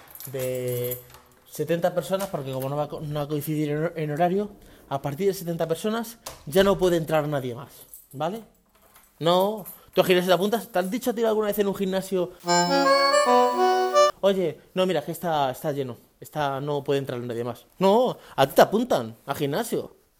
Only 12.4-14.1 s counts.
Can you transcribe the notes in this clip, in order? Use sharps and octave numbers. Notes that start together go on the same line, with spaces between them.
F3
C#4
C#5
D5
B3
F#4
D5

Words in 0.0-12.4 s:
de 70 personas, porque como no va, a coincidir en horario, a partir de 70 personas ya no puede entrar nadie más, ¿vale? No, tú al gimnasio te apuntas, ¿te has dicho a ti alguna vez en un gimnasio,